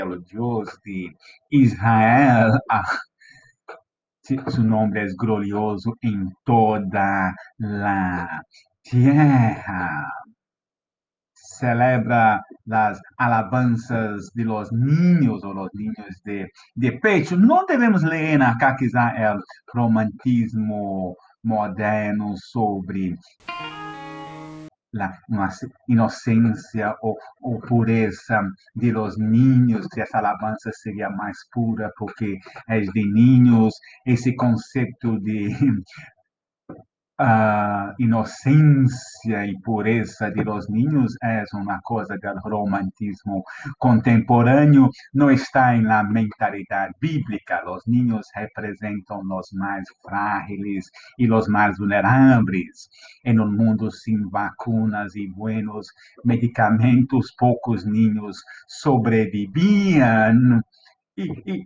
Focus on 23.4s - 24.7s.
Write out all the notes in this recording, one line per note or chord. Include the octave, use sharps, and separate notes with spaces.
F4
D#3 A#4
G#4
C#4
D#3